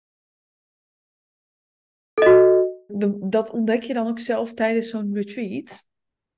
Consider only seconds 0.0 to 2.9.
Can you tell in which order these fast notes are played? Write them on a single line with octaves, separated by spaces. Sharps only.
A4 D#5 F#4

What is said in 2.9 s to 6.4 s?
dat ontdek je dan ook zelf tijdens zo'n retreat.